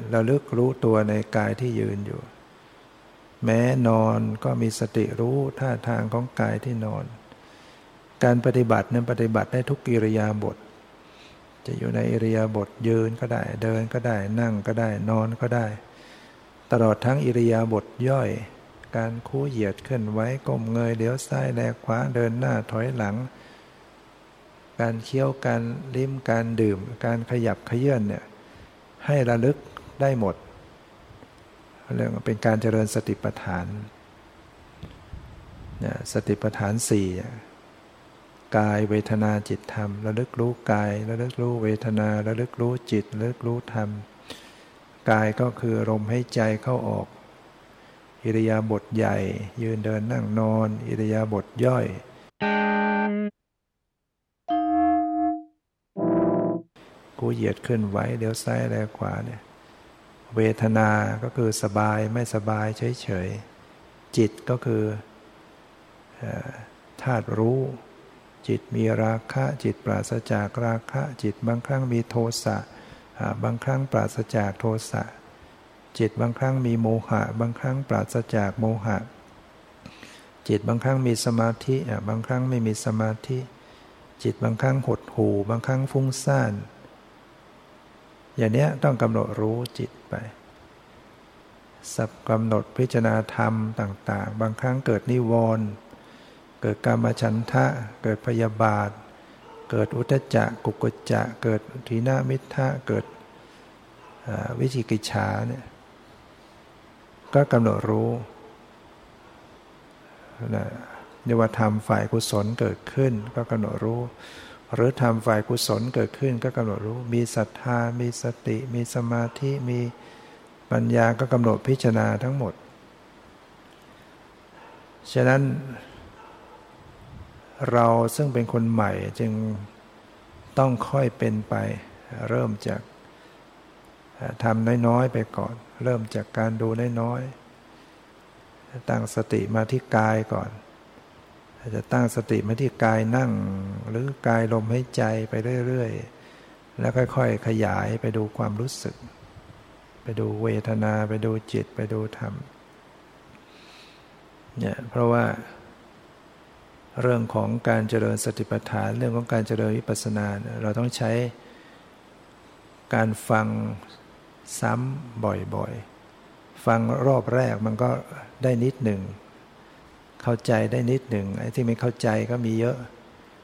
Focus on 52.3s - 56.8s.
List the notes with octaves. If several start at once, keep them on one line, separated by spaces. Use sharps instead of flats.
G#3 D4 G5
D#4 F5
A#2 E3 F3 G3 D#4 E4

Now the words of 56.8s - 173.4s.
กูเหยียดขึ้นไหวเดี๋ยวซ้ายแล้วขวาเนี่ยเวทนาก็คือสบายไม่สบายเฉยๆ จิตก็คือธาตุรู้จิตมีราคะจิตปราศจากราคะ จิตบางครั้งมีโทสะบางครั้งปราศจากโทสะจิตบางครั้งมีโมหะ บางครั้งปราศจากโมหะจิตบางครั้งมีสมาธิบางครั้งไม่มีสมาธิจิตบางครั้งหดหู่ บางครั้งฟุ้งซ่านอย่างนี้ต้องกำหนดรู้จิตไปสับกำหนดพิจารณาธรรมต่าง ๆ บางครั้งเกิดนิวรณ์เกิดกรรมฉันทะเกิดพยาบาทเกิดอุทจักกุกจะเกิดทีนามิทะเกิดวิจิกิจฉาเนี่ยก็กำหนดรู้นะเรียกว่าทำฝ่ายกุศลเกิดขึ้น ก็กำหนดรู้หรือทำฝ่ายกุศลเกิดขึ้นก็กำหนดรู้ มีศรัทธา มีสติ มีสมาธิ มีปัญญาก็กำหนดพิจารณาทั้งหมดฉะนั้นเราซึ่งเป็นคนใหม่จึงต้องค่อยเป็นไปเริ่มจากทำน้อยๆไปก่อนเริ่มจากการดูน้อยๆตั้งสติมาที่กายก่อนจะตั้งสติมาที่กายนั่งหรือกายลมให้ใจไปเรื่อยๆ แล้วค่อยๆ ขยายไปดูความรู้สึกไปดูเวทนาไปดูจิตไปดูธรรมเนี่ยเพราะว่าเรื่องของการเจริญสติปัฏฐาน เรื่องของการเจริญวิปัสสนาเราต้องใช้การฟังซ้ำบ่อยๆ ฟังรอบแรกมันก็ได้นิดหนึ่งเข้าใจได้นิดหนึ่งไอ้ที่ไม่เข้าใจก็มีเยอะ